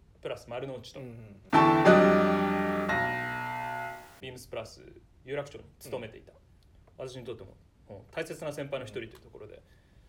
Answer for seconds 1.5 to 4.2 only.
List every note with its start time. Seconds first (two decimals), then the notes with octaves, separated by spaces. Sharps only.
1.53 E2 D3 E4 G5 A5 C#6
1.85 F2 F#3 G3 D4 D#5 F#6
2.89 B1 A#6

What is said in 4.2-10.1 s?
ビームスプラス有楽町に勤めていた、私にとっても大切な先輩の一人というところで、